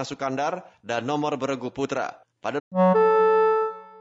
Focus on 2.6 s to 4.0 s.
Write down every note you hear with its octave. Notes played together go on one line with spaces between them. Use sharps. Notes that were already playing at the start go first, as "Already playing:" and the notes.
F#3
A4